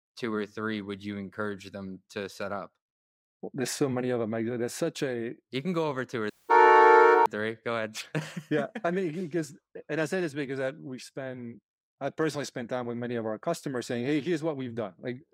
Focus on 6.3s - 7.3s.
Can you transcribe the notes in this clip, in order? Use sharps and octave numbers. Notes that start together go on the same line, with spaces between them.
D#4 F#4 A4 A#4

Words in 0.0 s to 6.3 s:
two or three, would you encourage them to set up? there's so many of them like, there's such a You can go over two or